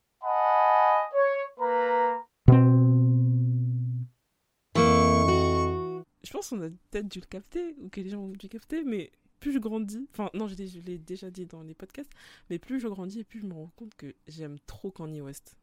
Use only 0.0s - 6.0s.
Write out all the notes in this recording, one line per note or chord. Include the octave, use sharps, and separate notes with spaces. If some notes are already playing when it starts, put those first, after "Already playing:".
D#5 F#5 G#5 A5 B5
C#5
A#3 B4 A#5
B2 C4
F2 E3 A#3 C#6
F#4